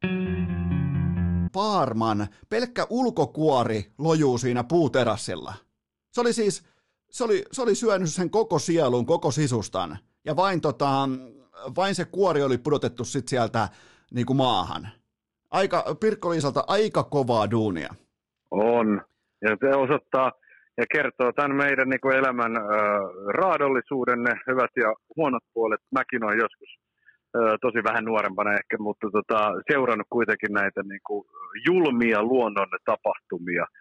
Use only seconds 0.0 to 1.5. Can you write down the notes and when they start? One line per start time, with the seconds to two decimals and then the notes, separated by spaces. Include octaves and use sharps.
0.04 F#3
0.26 F2
0.49 F2
0.71 C#3
0.94 F2
1.17 F2